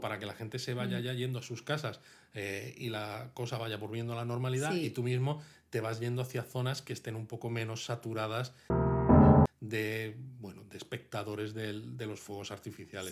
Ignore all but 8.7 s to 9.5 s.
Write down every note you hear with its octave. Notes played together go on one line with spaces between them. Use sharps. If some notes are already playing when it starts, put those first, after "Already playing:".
Already playing: D2 C3 F3 A#3
F1 D#2 D3 G#3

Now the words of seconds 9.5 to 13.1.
de bueno de espectadores del- de los fuegos artificiales.